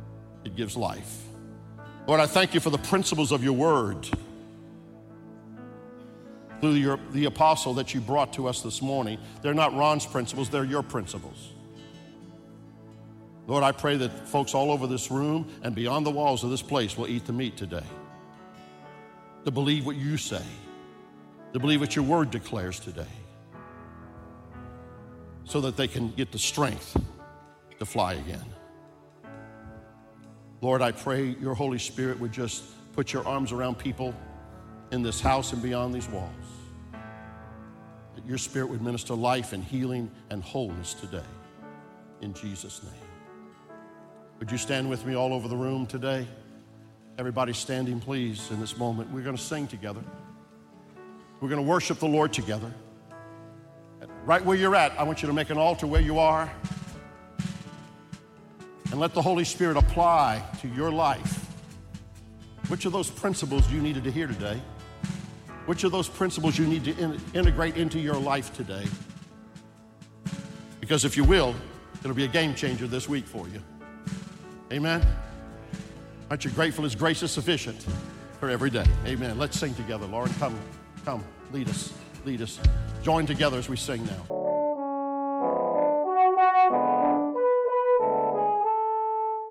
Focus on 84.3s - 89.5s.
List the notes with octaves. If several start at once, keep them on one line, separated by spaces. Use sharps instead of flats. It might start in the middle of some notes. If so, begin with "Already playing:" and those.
Already playing: D2 D3 F#3
D4
C#4
F#2 F3 G#3 B3
D4
F#4
F#4
F2 D3 G#3 B3
D4
B4
B4
D2 D3 G#3 B3 A4
G#4
A4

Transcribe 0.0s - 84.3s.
It gives life. Lord, I thank you for the principles of your word through your, the apostle that you brought to us this morning. They're not Ron's principles, they're your principles. Lord, I pray that folks all over this room and beyond the walls of this place will eat the meat today. To believe what you say, to believe what your word declares today, so that they can get the strength to fly again. Lord, I pray your Holy Spirit would just put your arms around people in this house and beyond these walls. That your Spirit would minister life and healing and wholeness today. In Jesus' name. Would you stand with me all over the room today? Everybody standing, please, in this moment. We're going to sing together. We're going to worship the Lord together. Right where you're at, I want you to make an altar where you are and let the Holy Spirit apply to your life. Which of those principles you needed to hear today? Which of those principles you need to in- integrate into your life today? Because if you will, it'll be a game changer this week for you. Amen. Aren't you grateful His grace is sufficient for every day? Amen. Let's sing together. Lauren, come, come, lead us, lead us. Join together as we sing now.